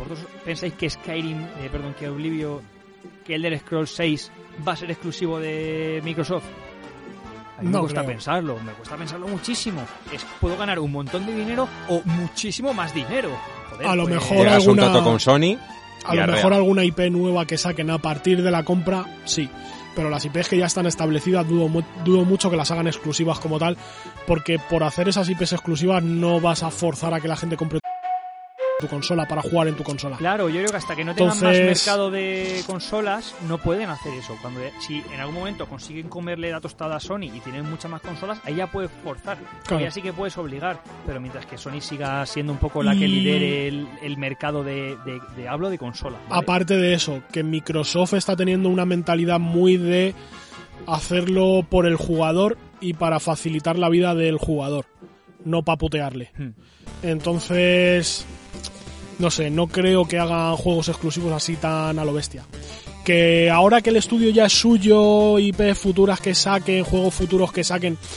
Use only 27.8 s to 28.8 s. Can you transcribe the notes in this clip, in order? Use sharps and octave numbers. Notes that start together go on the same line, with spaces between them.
F#5
F#5
C5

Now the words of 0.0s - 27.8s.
¿Vosotros pensáis que Skyrim, eh, perdón, que Oblivio, que Elder Scrolls 6 va a ser exclusivo de Microsoft? A mí me No cuesta creo. pensarlo, me cuesta pensarlo muchísimo. Es, puedo ganar un montón de dinero o muchísimo más dinero. Joder, A lo pues- mejor Llegas a un alguna- trato con Sony. A lo mejor alguna IP nueva que saquen a partir de la compra, sí. Pero las IPs que ya están establecidas dudo, mu- dudo mucho que las hagan exclusivas como tal, porque por hacer esas IPs exclusivas no vas a forzar a que la gente compre